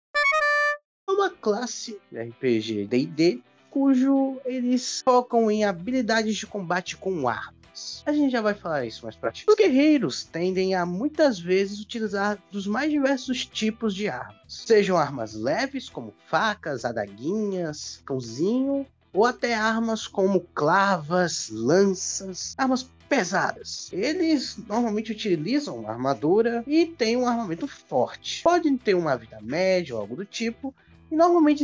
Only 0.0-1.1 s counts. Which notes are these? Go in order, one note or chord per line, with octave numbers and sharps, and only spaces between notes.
D5
C#6
D#5
D5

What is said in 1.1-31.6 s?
uma classe de RPG D&D cujo eles focam em habilidades de combate com armas. A gente já vai falar isso mais pra ti. Os guerreiros tendem a muitas vezes utilizar dos mais diversos tipos de armas. Sejam armas leves, como facas, adaguinhas, cãozinho, ou até armas como clavas, lanças, armas pesadas. Eles normalmente utilizam armadura e têm um armamento forte. Podem ter uma vida média ou algo do tipo. E normalmente